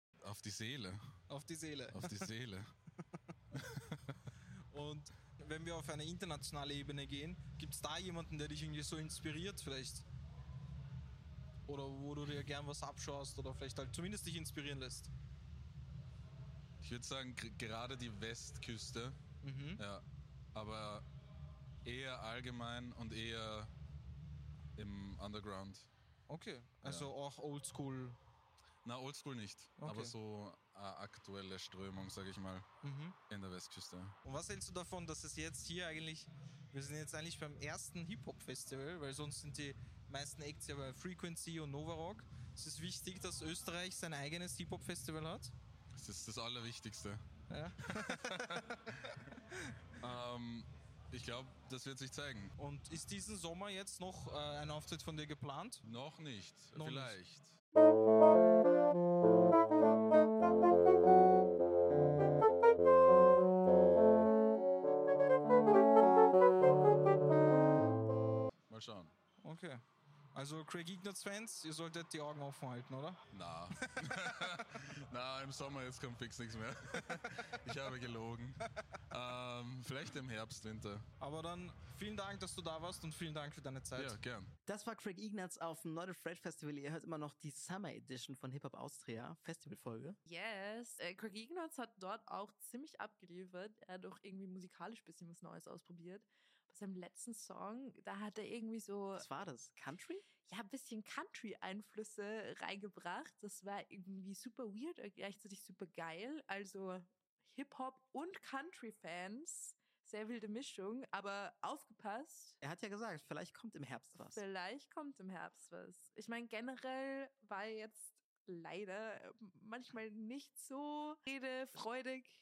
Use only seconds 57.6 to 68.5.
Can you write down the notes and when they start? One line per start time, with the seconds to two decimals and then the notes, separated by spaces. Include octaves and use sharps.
57.75 A2 D#4
58.04 A3
58.20 D#4
58.34 F3
58.64 F3 D4
58.93 F3
59.22 A2
59.52 A2 E4
59.70 D#4
59.82 A3 D4
60.11 A3 D#4
60.41 F2 F4
60.63 F4
60.71 F2
60.86 F#4
61.01 F#3
61.07 F#4
61.29 F2
61.59 F2
61.89 D3
62.18 F2 G4
62.41 A4
62.48 F2
62.63 A#4
62.77 F2
62.85 C5
63.07 F#3
63.37 F#3
63.67 F2
63.96 A3
64.25 C#4
64.55 F#3
64.84 D3 C#5
65.06 C#5
65.14 D3
65.19 C#5
65.28 C5
65.44 A3
65.50 B4
65.66 G#4
65.73 C#4 G4
65.95 A4
66.02 F#3
66.17 A4
66.32 F#3
66.40 B4
66.61 D3 C5
66.84 G#4
66.91 F#3
67.05 G4
67.20 D3
67.29 D#4
67.50 C4
67.79 A2
68.09 C4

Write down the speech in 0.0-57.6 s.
Auf die Seele. auf die Seele. Auf die Seele. Und wenn wir auf eine internationale Ebene gehen, gibt es da jemanden, der dich irgendwie so inspiriert vielleicht? Oder wo du dir gern was abschaust oder vielleicht halt zumindest dich inspirieren lässt? Ich würde sagen, gerade die Westküste. Mhm. Ja. Aber eher allgemein und eher im Underground. Okay. Also Ja. auch Oldschool. Na, Oldschool nicht. Okay. Aber so eine aktuelle Strömung, sage ich mal, Mhm. in der Westküste. Und was hältst du davon, dass es jetzt hier eigentlich, wir sind jetzt eigentlich beim ersten Hip-Hop-Festival, weil sonst sind die meisten Acts ja bei Frequency und Nova Rock. Es ist wichtig, dass Österreich sein eigenes Hip-Hop-Festival hat. Das ist das Allerwichtigste. Ja. Ähm, ich glaube, das wird sich zeigen. Und ist diesen Sommer jetzt noch äh, ein Auftritt von dir geplant? Noch nicht. Noch Vielleicht.